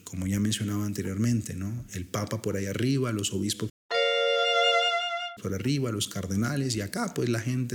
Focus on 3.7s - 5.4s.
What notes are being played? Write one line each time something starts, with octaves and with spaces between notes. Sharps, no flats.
A#4 C#5 F5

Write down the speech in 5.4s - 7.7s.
por arriba, los cardenales y acá pues la gente